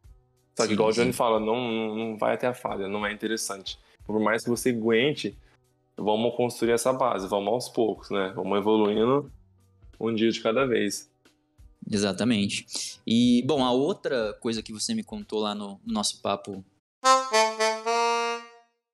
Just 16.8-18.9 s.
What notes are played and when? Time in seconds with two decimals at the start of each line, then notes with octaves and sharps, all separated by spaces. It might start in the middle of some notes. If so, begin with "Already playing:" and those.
17.04 C4
17.33 A3
17.59 A3
17.86 A#3